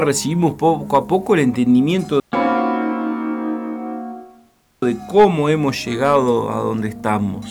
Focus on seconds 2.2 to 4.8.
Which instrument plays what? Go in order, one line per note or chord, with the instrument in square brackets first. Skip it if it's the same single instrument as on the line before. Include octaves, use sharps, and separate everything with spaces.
[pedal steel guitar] A#3 F#4 [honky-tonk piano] C4 C#4 [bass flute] D#4 [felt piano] F4 B5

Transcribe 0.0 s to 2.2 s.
recibimos poco a poco el entendimiento